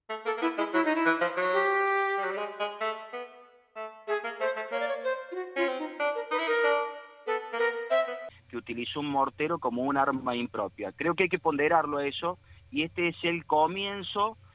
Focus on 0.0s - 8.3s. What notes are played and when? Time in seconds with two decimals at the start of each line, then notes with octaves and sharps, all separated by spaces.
0.09 A3
0.25 A#3 A4
0.37 A#3
0.42 B3 E4
0.58 G#3 E4
0.73 F#3 E4
0.85 D#4
0.95 E4
1.06 E3
1.21 F3
1.37 F#3
1.53 G4
2.18 G3
2.24 F#3
2.31 G3
2.38 G#3
2.60 G#3
2.81 A3
3.13 B3
3.76 A3
4.08 A3 G#4
4.24 A#3
4.40 A3 C5
4.56 A3
4.72 A#3 C#5
4.80 D5
4.88 C#5
5.04 C5
5.32 F4
5.35 F#4
5.56 C#4 F4
5.68 C4
5.78 D#4
6.00 D4
6.15 A#4
6.31 D#4 B4
6.39 E4
6.47 D#4 A#4
6.64 D4
7.27 B3 A4
7.53 A#3
7.59 B3 A#4
7.91 C4 E5
8.07 B3